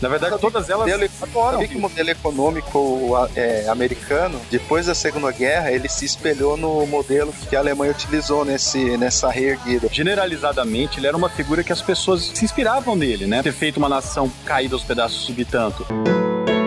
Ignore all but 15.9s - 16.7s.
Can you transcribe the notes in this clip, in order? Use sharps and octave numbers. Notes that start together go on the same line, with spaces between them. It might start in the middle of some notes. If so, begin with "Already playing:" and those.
Already playing: A2 A4
F#3 B4
A3 C#5